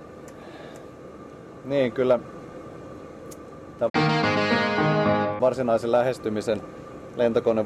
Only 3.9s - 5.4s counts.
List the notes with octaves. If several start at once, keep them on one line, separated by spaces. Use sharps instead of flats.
D#3 A#3
A#3
G#2 G#3
G#3
A#3
D#3
G#2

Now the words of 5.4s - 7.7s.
varsinaisen lähestymisen lentokone